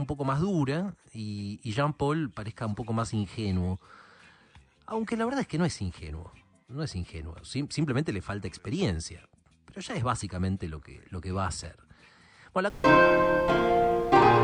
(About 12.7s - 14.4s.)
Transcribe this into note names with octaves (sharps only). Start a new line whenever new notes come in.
F3 C4 D#4 C5
F3 A#3 F4
A#2 G3 C4 F4 G4
G#4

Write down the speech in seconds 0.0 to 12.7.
un poco más dura y, Jean-Paul parezca un poco más ingenuo. Aunque la verdad es que no es ingenuo, no es ingenuo, simplemente le falta experiencia, pero ya es básicamente lo que, lo que va a hacer. Bueno,